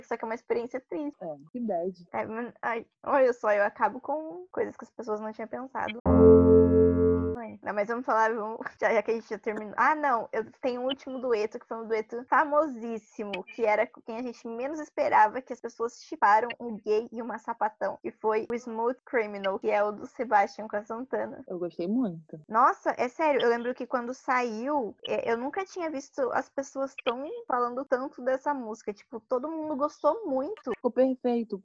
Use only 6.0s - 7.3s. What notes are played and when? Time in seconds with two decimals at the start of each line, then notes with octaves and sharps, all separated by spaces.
6.06 F2 A3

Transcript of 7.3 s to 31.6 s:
antes. Não, mas vamos falar, vamos- já, já que a gente já terminou. Ah, não, eu tenho um último dueto, que foi um dueto famosíssimo, que era com quem a gente menos esperava que as pessoas chiparam um gay e uma sapatão, que foi o Smooth Criminal, que é o do Sebastian com a Santana. Eu gostei muito. Nossa, é sério, eu lembro que quando saiu, é, eu nunca tinha visto as pessoas tão falando tanto dessa música. Tipo, todo mundo gostou muito. Ficou perfeito.